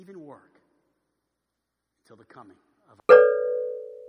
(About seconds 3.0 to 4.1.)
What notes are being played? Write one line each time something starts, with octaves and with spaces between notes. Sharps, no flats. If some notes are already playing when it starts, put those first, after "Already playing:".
A4 B4 C#5 D5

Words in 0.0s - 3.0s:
even work until the coming of